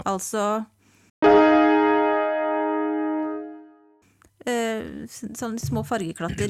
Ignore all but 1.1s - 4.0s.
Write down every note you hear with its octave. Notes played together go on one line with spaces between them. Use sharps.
D#4 G#4 F5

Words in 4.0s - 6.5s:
eh, sånne små fargeklatter